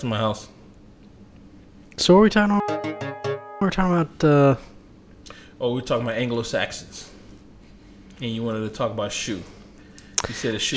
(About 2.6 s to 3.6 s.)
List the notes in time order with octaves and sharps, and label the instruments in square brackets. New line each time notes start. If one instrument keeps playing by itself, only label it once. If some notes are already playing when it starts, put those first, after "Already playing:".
Already playing: [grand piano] G#4
[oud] D#3
D#3
C#3
C#3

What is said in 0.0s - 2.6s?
to my house. So what are we talking about?